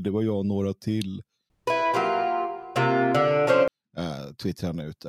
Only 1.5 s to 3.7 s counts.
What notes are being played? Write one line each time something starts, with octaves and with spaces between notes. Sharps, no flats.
E4 B4
F#3 A#3 F4 G4
C3 A#3 F4
D3 D4
F3 C#4 D4 C5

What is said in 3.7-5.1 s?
Uh, twittrade han ut.